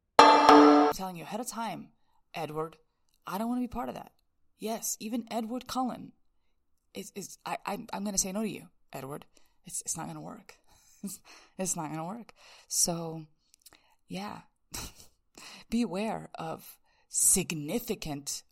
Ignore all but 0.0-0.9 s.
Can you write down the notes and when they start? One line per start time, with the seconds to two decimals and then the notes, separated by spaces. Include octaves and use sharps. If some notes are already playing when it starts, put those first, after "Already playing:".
0.19 D4
0.49 D3